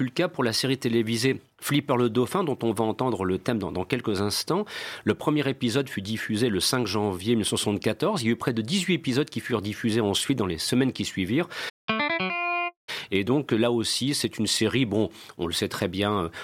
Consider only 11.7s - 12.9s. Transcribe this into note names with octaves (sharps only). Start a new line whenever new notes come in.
A3
D4
E4
F#3
F4